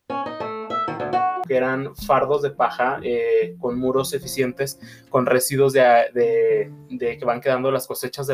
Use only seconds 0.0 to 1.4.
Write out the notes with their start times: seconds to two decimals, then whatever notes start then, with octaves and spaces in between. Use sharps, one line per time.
0.10 C#4
0.26 D#4
0.40 A3
0.70 E5
0.88 D#3
1.00 D2
1.13 F#4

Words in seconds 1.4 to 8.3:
que eran fardos de paja, con muros eficientes, con residuos de, de, que van quedando las cosechas de